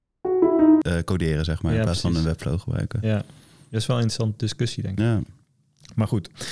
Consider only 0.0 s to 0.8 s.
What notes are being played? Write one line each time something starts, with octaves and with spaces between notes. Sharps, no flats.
F#4
E4
D#4